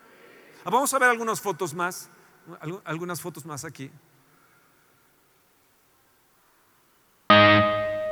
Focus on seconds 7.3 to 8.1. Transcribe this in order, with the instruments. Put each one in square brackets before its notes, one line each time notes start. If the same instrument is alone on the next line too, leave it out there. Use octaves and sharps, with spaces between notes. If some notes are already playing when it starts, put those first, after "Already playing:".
Already playing: [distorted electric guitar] G#2 [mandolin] D#5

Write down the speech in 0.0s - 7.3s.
Ah, vamos a ver algunas fotos más. Algunas fotos más aquí.